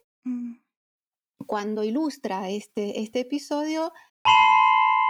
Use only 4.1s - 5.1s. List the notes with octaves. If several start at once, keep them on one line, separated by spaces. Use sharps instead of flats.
A5 B5 C6 C7 E7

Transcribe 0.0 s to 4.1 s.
mm. cuando ilustra este, este episodio,